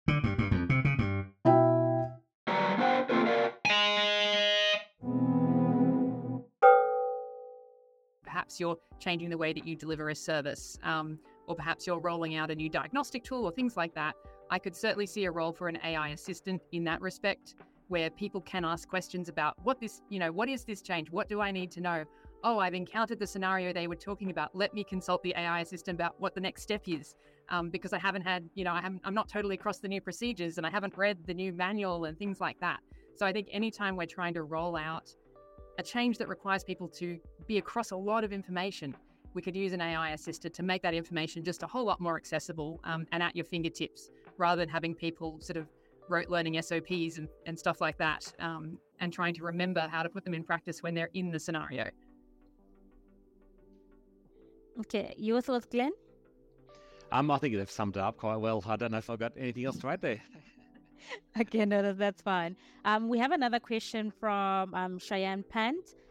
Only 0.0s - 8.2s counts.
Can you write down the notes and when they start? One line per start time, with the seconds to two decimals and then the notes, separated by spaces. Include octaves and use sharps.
0.08 D3
0.24 G2
0.38 G2
0.51 F2
0.70 C3
0.85 C#3
0.99 G2
1.45 B2 E4 E5 G5
2.48 F#3 G3 F#4 B4 D5 A#5
2.78 B3 D4 C5 F#5 G5
3.09 A3 A#3 C4 F4 A4 B4
3.27 F#4 A#4 D5 F5
3.66 D#5 G#5
5.02 B2 E3 G#3 B3 C4
6.62 A4 B4 C#5 G5 D#6